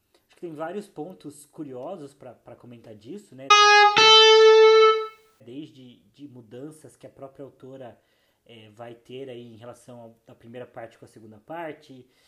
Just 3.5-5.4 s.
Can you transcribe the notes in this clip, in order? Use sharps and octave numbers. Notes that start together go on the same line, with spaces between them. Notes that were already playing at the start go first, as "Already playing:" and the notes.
Already playing: G#4
A4